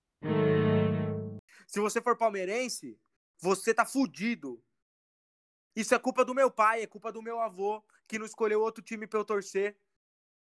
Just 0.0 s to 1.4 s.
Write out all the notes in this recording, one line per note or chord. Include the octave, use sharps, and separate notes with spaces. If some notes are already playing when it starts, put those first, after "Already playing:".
G#2 D#3 F#3 A3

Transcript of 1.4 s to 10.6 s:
Se você for palmeirense, você tá fudido. Isso é culpa do meu pai, é culpa do meu avô, que não escolheu outro time pra eu torcer.